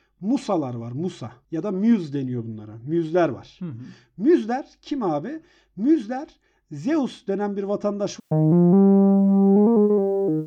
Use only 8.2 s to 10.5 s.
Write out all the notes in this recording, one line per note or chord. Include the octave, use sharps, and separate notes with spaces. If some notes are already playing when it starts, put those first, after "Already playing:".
D#3
F3
G3
G#3
A#3
G#3
G#3
G3
D#3